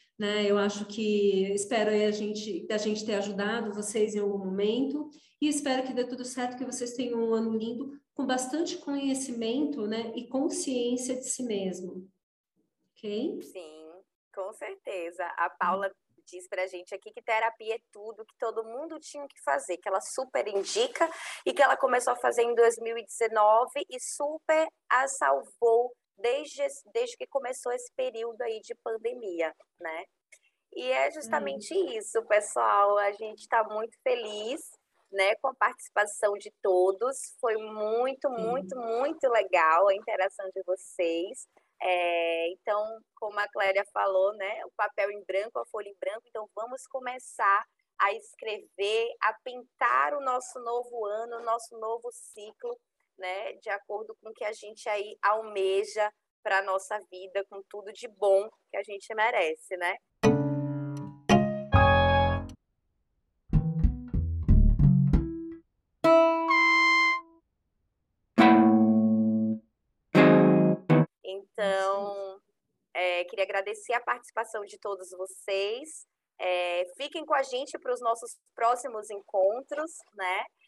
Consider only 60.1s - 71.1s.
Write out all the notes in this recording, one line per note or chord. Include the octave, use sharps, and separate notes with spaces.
C#3 A3 B3 D4
C#2 C#4 F4 D#5
F1 C#5 G5 G#5 D#6
D#3 E3
B3
E2
D1 G#3
C#3 F#3
E4
E4
C6
A2 A#3 E4 F#5 B5
D#3 F#3 G#3 C4 D#4 G#4
D#2 D#3 E3 B3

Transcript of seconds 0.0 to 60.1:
né? Eu acho que espero a gente, a gente ter ajudado vocês em algum momento e espero que dê tudo certo, que vocês tenham um ano lindo com bastante conhecimento, né? E consciência de si mesmo. Ok? Sim, com certeza. A Paula diz para a gente aqui que terapia é tudo, que todo mundo tinha que fazer, que ela super indica e que ela começou a fazer em 2019 e super a salvou desde, desde que começou esse período aí de pandemia, né? E é justamente hum. isso, pessoal. A gente está muito feliz né, com a participação de todos. Foi muito, muito, muito legal a interação de vocês. É, então, como a Cléria falou, né, o papel em branco, a folha em branco, então vamos começar a escrever, a pintar o nosso novo ano, o nosso novo ciclo, né, de acordo com o que a gente aí almeja para a nossa vida, com tudo de bom que a gente merece, né?